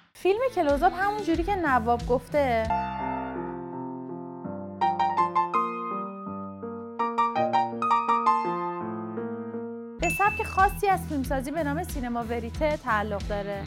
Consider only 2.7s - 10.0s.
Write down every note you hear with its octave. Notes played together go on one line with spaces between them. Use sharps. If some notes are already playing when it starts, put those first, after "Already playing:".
Already playing: C2 F5 A5
C3
F3
C3
F3
G2
F3 G5 A#5
G5 A#5
A#5
F3 A5 C6
A5 C6
A#3 C6 D#6
G3
G2
A#3
A#3 A#5 D6
A#5 D6
A#2 D#5 G5
G5 A#5
A#3
D#6
A#5 D6
A#3 A#5 D6
A5 C6
F3
A2
A#3
A#3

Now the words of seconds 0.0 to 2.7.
فیلم کلوزاپ همون جوری که نواب گفته.